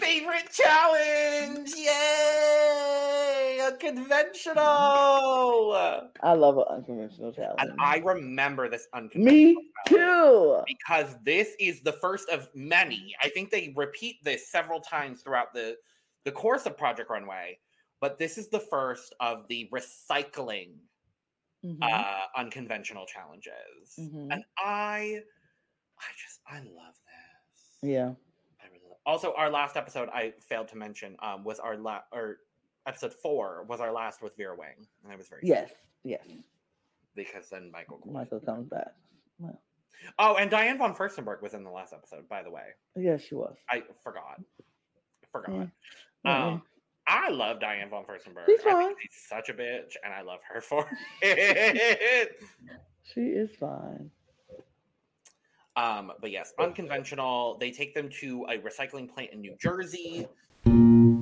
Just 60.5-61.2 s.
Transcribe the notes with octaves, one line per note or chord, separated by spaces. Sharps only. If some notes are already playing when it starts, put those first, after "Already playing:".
A#2